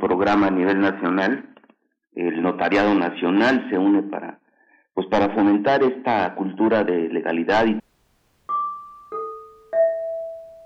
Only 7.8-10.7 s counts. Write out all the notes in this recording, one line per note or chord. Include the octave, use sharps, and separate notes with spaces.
D6
A4
E5